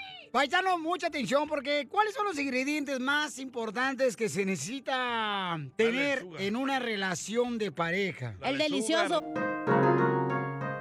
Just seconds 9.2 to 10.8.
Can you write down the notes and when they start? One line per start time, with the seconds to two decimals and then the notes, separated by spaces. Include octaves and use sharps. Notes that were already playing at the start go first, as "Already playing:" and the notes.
Already playing: D#3 F5
9.36 C5 D#5
9.67 C#3 F#3 C4 F#4 A#4
9.83 F4 G#4
9.98 F#4 A#4
10.29 C#5 F5
10.61 C5 D#5